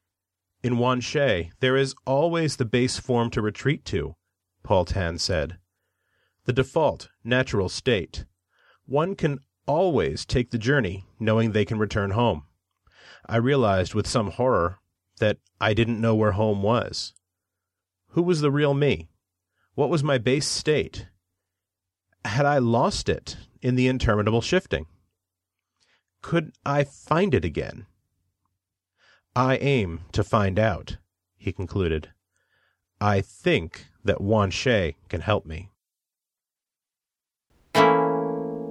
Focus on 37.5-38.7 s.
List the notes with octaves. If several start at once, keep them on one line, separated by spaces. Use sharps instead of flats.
E3 A3 A#3 C#4 E4